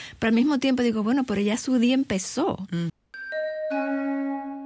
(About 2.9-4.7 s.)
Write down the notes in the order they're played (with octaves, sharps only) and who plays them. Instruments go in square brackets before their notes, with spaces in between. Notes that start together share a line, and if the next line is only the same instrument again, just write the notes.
[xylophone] G6
D#5
[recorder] C#4 [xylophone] G#5 F#6